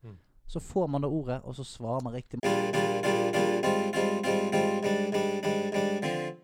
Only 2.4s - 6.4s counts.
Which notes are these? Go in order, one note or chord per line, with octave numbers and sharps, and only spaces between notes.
A#1 A#2 G3 D4 F4
A#1 A#2 G3 D4 F4
A#1 A#2 G3 D4 F4
A#1 A#2 G3 D4 F4
G#2 G3 C4 F4
G#2 G3 C4 F4
G#2 G3 C4 F4
G#2 G3 C4 F4
G#2 G3 D4
G#2 G3 D4
G#2 G3 D4
G#2 G3 D4
D3 F3 C4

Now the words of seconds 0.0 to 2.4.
Mm. Så får man det ordet, og så svarer man riktig.